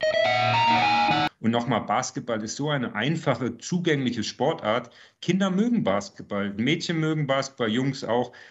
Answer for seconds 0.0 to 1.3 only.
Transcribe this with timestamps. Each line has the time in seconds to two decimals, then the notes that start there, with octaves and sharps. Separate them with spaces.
0.03 D#5
0.14 E5
0.24 A#2 F#5
0.54 A#5
0.67 A#3 D#4
0.76 F#5
0.82 G#5
1.10 D#3 F#5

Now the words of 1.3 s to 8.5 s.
Und nochmal, Basketball ist so eine einfache, zugängliche Sportart. Kinder mögen Basketball, Mädchen mögen Basketball, Jungs auch.